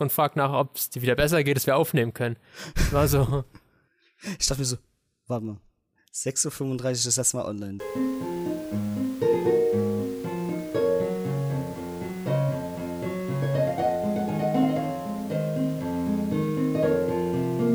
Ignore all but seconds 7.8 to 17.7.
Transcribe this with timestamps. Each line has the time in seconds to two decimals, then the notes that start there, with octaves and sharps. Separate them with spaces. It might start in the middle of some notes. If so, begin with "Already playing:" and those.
Already playing: G#4 C5
7.95 C4
8.20 F3
8.46 D#4
8.71 G#2
8.96 C4
9.21 F3 A#4
9.33 G#4
9.45 D#4 F#4 A#4
9.72 G#2
9.99 C4
10.24 F3
10.49 D#4
10.74 F2 A#4 C#5
11.00 F#3
11.25 C#3
11.50 F2
11.75 F2
12.01 F#3
12.26 C#3 C5 D#5
12.51 F2
12.77 F2
13.02 F#3
13.28 C#3
13.42 C#5
13.53 F2 D#5
13.67 F5
13.78 F2 D#5 F#5
14.03 G#3
14.16 F#5
14.28 D#3 G#5
14.39 D#5 F#5
14.54 C4 F#5
14.62 F5
14.69 D#5
14.76 F2 C#5 F5
15.05 G#3
15.30 D#3 C5 D#5
15.56 C4
15.81 F2
16.06 G#3
16.31 D#3
16.57 C4
16.75 D#5
16.82 F2 A#4 C#5
17.08 F3
17.33 C3
17.59 A#3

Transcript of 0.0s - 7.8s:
und frage nach, ob es dir wieder besser geht, dass wir aufnehmen können. Das war so, Ich dachte mir so, warte mal, 6.35 Uhr ist das letzte Mal online.